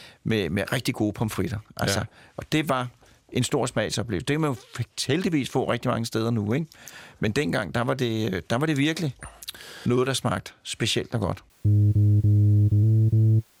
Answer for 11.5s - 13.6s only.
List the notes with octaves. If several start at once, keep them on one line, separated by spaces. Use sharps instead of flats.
G#2
G#2
G#2
G#2
A2
A2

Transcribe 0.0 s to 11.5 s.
med, med rigtig gode pomfritter. Altså, Ja. Og det var en stor smagsoplevelse. Det kan man jo heldigvis få rigtig mange steder nu, ikke? Men dengang, der var det, der var det virkelig noget, der smagte specielt og godt.